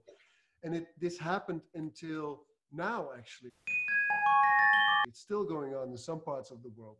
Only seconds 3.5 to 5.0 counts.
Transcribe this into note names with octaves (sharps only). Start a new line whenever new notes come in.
D#7
G#6
G#5
C#6
A#6
A6
G7
D6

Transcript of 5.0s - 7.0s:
It's still going on in some parts of the world.